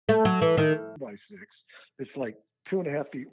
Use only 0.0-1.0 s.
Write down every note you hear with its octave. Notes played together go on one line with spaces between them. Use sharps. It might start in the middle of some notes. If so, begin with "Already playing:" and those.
A3
F#3
E3
D#3